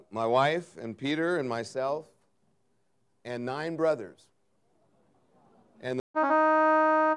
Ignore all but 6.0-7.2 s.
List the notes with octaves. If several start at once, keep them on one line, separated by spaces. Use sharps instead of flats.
D#4
C#4
D#4